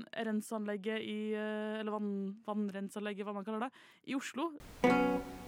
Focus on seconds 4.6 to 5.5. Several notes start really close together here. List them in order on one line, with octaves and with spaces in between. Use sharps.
B3 F#3 C#4